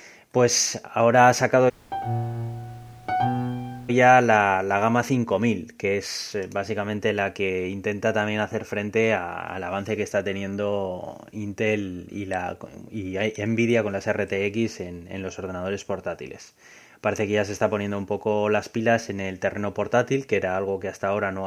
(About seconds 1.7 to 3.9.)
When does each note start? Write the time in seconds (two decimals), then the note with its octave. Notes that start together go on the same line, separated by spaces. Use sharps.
1.92 G5
2.02 A#2 F#5
3.08 F#5
3.20 B2 G5